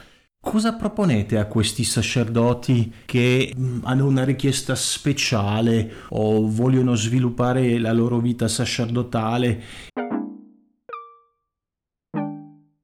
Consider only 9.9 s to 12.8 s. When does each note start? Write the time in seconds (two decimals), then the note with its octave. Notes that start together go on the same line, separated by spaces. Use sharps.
9.97 B3 G#4 A#4 D5 F5 F#5
10.11 G#3 A#3 C4 D4 E4
10.89 A#4 D6
12.14 D#3 G#3 D4 G5